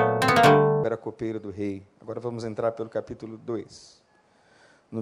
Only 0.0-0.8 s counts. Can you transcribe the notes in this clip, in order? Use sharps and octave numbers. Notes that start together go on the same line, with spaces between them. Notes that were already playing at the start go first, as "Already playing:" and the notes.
Already playing: A#2 F#3 A3 B3
C4
B3
A#3
D3 G3 A3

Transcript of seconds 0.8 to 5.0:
era copeiro do rei. Agora vamos entrar pelo capítulo 2. No